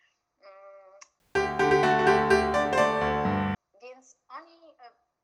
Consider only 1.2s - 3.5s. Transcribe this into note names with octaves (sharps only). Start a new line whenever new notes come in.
D2 G4
D3 G4
G4
A3 F#4
F#4
D2 G4
D2 G4
D3 D5
C5
A3 D5
D2
G2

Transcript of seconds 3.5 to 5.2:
więc oni